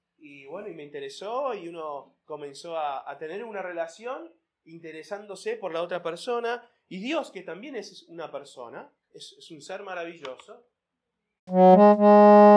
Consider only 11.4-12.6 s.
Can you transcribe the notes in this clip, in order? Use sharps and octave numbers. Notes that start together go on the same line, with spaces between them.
F#3
G#3
G#3